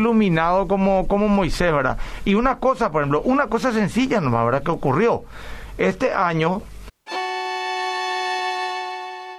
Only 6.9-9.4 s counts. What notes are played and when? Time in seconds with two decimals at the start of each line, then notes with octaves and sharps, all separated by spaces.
7.07 F#4 A5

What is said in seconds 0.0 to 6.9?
iluminado como, como Moisés, ¿verdad? Y una cosa, por ejemplo, una cosa sencilla nomás, ¿verdad? Que ocurrió. Este año